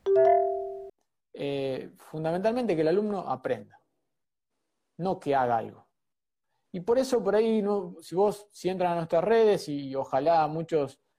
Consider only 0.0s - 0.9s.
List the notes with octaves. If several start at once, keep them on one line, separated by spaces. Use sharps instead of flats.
G4
E5
F5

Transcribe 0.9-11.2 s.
eh, fundamentalmente que el alumno aprenda, no que haga algo. Y por eso por ahí, si vos si entran a nuestras redes y, ojalá muchos